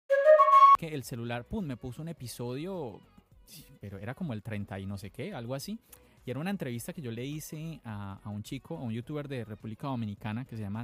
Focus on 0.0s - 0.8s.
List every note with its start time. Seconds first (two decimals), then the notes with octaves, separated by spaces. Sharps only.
0.10 C#5
0.25 D#5
0.39 C#6
0.52 C#6